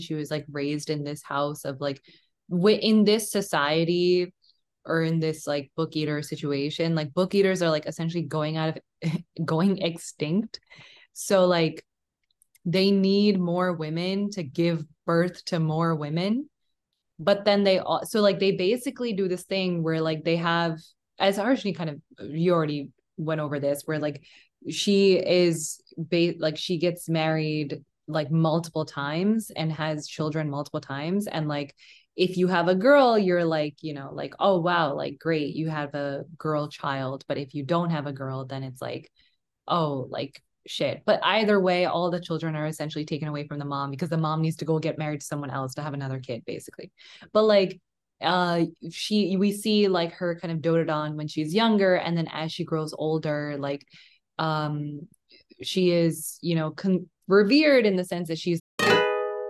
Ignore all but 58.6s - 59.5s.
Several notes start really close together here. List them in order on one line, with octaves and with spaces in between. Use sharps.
D#5 A5 G#4 B4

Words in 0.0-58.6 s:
she was like raised in this house of like in this society or in this like book eater situation like book eaters are like essentially going out of going extinct. So like they need more women to give birth to more women. But then they all so like they basically do this thing where like they have as Harshni kind of you already went over this where like she is ba- like she gets married like multiple times and has children multiple times. And like if you have a girl you're like you know like oh wow like great you have a girl child. But if you don't have a girl then it's like oh like shit. But either way all the children are essentially taken away from the mom because the mom needs to go get married to someone else to have another kid basically. But like uh she we see like her kind of doted on when she's younger and then as she grows older like um she is you know con- revered in the sense that she's